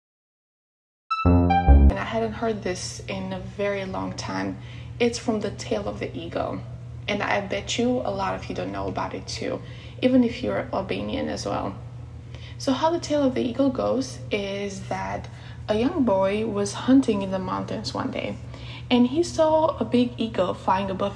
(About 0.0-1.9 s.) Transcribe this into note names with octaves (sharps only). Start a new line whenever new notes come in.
E6
F2
G5
C#2